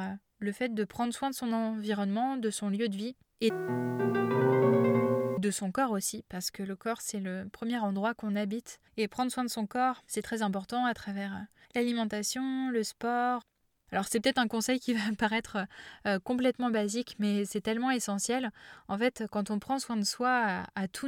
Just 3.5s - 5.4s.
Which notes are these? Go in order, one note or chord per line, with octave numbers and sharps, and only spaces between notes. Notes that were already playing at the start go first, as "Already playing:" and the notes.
Already playing: E3 F#4
B2
A#2 F3 G4
G4
C3 D#3 B4
B4
C5
A#2 F3 C#5
C#5
C5
B2 C5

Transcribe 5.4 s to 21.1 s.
de son corps aussi, parce que le corps, c'est le premier endroit qu'on habite. Et prendre soin de son corps, c'est très important à travers euh, l'alimentation, le sport. Alors c'est peut-être un conseil qui va paraître euh, complètement basique, mais c'est tellement essentiel. En fait, quand on prend soin de soi à, tout